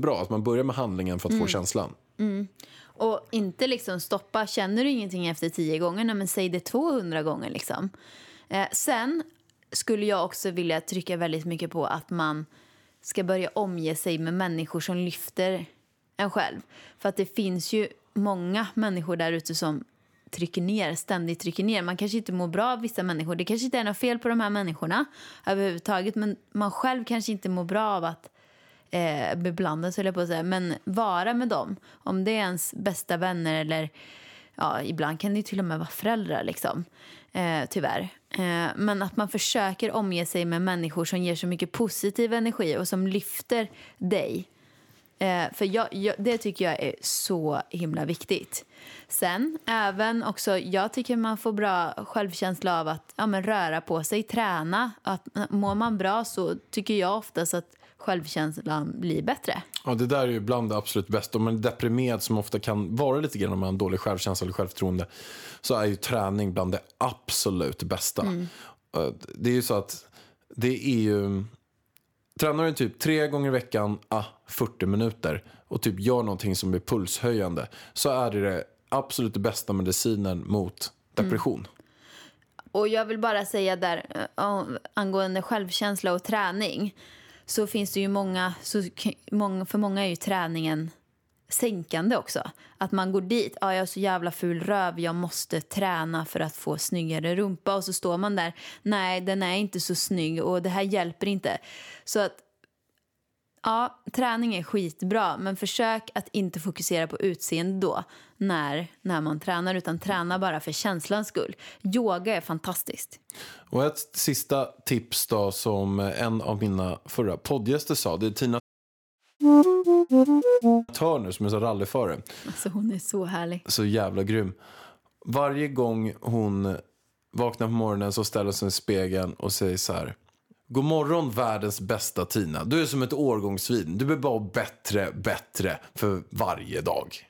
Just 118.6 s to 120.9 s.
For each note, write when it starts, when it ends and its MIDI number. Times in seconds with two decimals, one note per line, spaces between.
119.42 119.62 62
119.64 119.81 66
119.85 120.02 65
120.11 120.22 60
120.27 120.41 62
120.43 120.56 71
120.63 120.77 58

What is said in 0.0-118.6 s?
bra. Att man börjar med handlingen för att få känslan. Och inte liksom stoppa, känner du ingenting efter tio gånger, nej men säg det 200 gånger liksom. Eh, sen skulle jag också vilja trycka väldigt mycket på att man ska börja omge sig med människor som lyfter en själv. För att det finns ju många människor där ute som trycker ner, ständigt trycker ner. Man kanske inte mår bra av vissa människor. Det kanske inte är något fel på de här människorna överhuvudtaget. Men man själv kanske inte mår bra av att eh, beblandas, höll jag på att säga. Men vara med dem. Om det är ens bästa vänner eller ja, ibland kan det ju till och med vara föräldrar liksom. Eh, tyvärr. Eh, men att man försöker omge sig med människor som ger så mycket positiv energi och som lyfter dig. Eh, för jag, jag, det tycker jag är så himla viktigt. Sen även också, jag tycker man får bra självkänsla av att ja, men röra på sig, träna. Att, mår man bra så tycker jag oftast att självkänslan blir bättre. Ja, det där är ju bland det absolut bästa. Om man är deprimerad, som ofta kan vara lite grann om man har dålig självkänsla eller självförtroende, så är ju träning bland det absolut bästa. Eh, Det är ju så att det är ju... Tränar du typ tre gånger i veckan, ah, 40 minuter och typ gör någonting som är pulshöjande så är det det absolut det bästa medicinen mot depression. Mm. Och jag vill bara säga där eh, angående självkänsla och träning så finns det ju många, så, många för många är ju träningen sänkande också. Att man går dit, ah, jag har så jävla ful röv, jag måste träna för att få snyggare rumpa och så står man där, nej den är inte så snygg och det här hjälper inte. Så att Ja, träning är skitbra, men försök att inte fokusera på utseende då när, när man tränar, utan träna bara för känslans skull. Yoga är fantastiskt. Och ett sista tips då som en av mina förra poddgäster sa, det är Tina